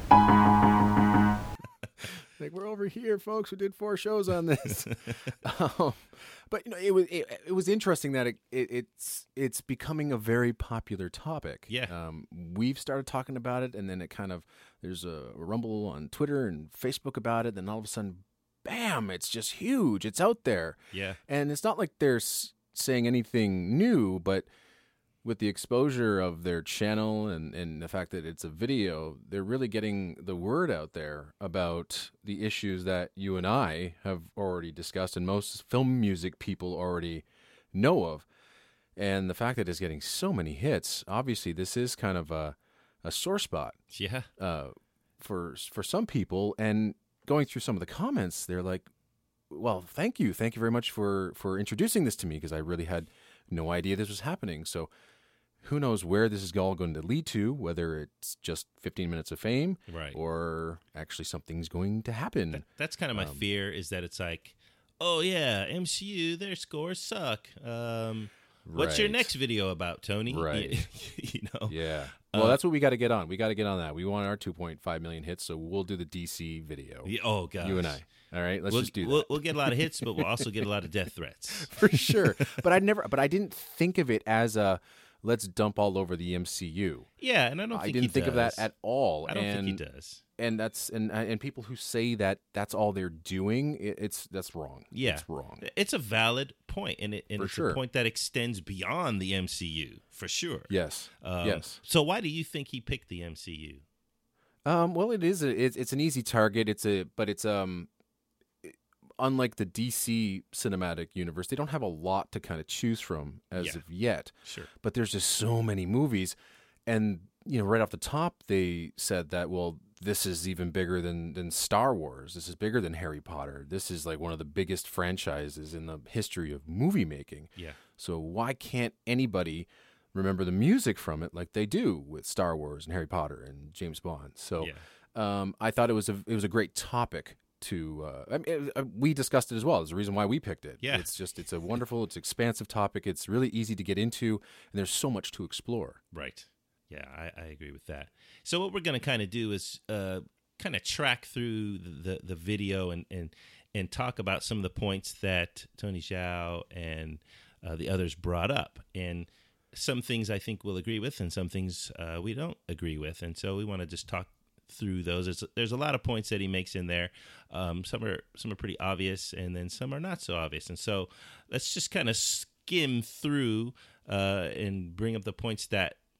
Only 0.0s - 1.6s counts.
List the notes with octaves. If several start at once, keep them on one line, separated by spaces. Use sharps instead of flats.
G#2 G#5 B5
G#2
G#2
G#2
G#2
G#2
G#2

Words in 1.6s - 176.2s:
like we're over here, folks. We did four shows on this. um, but you know, it was it, it was interesting that it, it it's it's becoming a very popular topic. Yeah. Um, we've started talking about it, and then it kind of there's a rumble on Twitter and Facebook about it. Then all of a sudden, bam! It's just huge. It's out there. Yeah. And it's not like they're saying anything new, but with the exposure of their channel and, and the fact that it's a video, they're really getting the word out there about the issues that you and I have already discussed and most film music people already know of. And the fact that it's getting so many hits, obviously, this is kind of a, a sore spot Yeah. uh, for for some people. And going through some of the comments, they're like, "Well, thank you, thank you very much for for introducing this to me because I really had no idea this was happening." So, who knows where this is all going to lead to? Whether it's just 15 minutes of fame, Right. or actually something's going to happen. That's kind of my fear is that it's like, oh yeah, MCU, their scores suck. Um, What's your next video about, Tony? Right. you know. Yeah. Well, that's what we got to get on. We got to get on that. We want our 2.5 million hits, so we'll do the DC video. Yeah, Oh god. You and I. All right, let's We'll, just do that. we'll, we'll get a lot of hits, but we'll also get a lot of death threats. for sure. But I never but I didn't think of it as a let's dump all over the MCU. Yeah, and I don't. I Think didn't think of that at all. I don't and, think he does. And that's and and people who say that that's all they're doing, it, it's that's wrong. Yeah, it's wrong. It's a valid point, and, it, and it's sure. a point that extends beyond the MCU for sure. Yes, Um, yes. So why do you think he picked the MCU? Um, well, it is. A, it's it's an easy target. It's a but it's um. Unlike the DC cinematic universe, they don't have a lot to kind of choose from as Yeah. of yet. Sure. But there's just so many movies, and you know, right off the top, they said that well, this is even bigger than than Star Wars. This is bigger than Harry Potter. This is like one of the biggest franchises in the history of movie making. Yeah. So why can't anybody remember the music from it like they do with Star Wars and Harry Potter and James Bond? So Yeah. um, I thought it was a it was a great topic to. Uh, I mean, uh, we discussed it as well. There's a reason why we picked it. Yeah. it's just it's a wonderful, it's expansive topic. It's really easy to get into, and there's so much to explore. Right. Yeah, I, I agree with that. So what we're going to kind of do is uh, kind of track through the, the, the video and, and and talk about some of the points that Tony Zhou and uh, the others brought up, and some things I think we'll agree with, and some things uh, we don't agree with, and so we want to just talk through those. There's, there's a lot of points that he makes in there. Um, some are some are pretty obvious, and then some are not so obvious. And so let's just kind of skim through uh, and bring up the points that